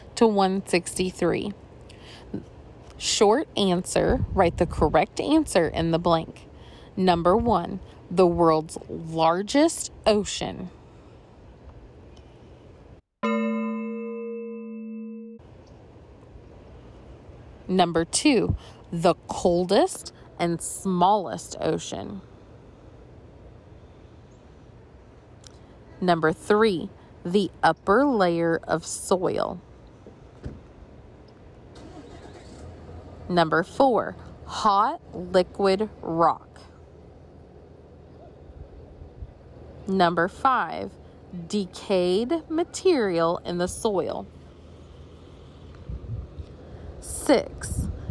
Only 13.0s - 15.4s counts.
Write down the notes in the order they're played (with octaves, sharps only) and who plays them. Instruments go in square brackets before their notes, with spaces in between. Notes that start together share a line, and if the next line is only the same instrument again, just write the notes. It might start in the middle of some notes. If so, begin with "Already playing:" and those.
[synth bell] A3 A#4 E7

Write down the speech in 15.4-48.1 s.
Number two, the coldest and smallest ocean. Number three, the upper layer of soil. Number four, hot liquid rock. Number five, decayed material in the soil. Six,